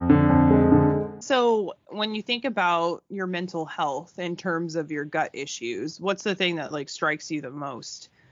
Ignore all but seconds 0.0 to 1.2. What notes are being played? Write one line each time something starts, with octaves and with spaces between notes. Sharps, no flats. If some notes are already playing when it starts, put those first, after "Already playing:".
Already playing: F2
D3
F2
G#3
D3